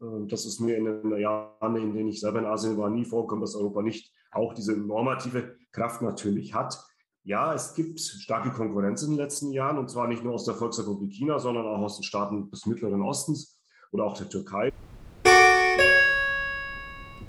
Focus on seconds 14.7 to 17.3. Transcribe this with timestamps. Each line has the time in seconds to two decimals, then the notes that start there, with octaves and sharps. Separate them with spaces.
15.25 F#4 A4 C#6 D6
15.79 C#5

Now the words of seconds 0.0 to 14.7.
Ähm, das ist mir in den Jahren, in denen ich selber in Asien war, nie vorgekommen, dass Europa nicht auch diese normative Kraft natürlich hat. Ja, es gibt starke Konkurrenz in den letzten Jahren und zwar nicht nur aus der Volksrepublik China, sondern auch aus den Staaten des Mittleren Ostens oder auch der Türkei.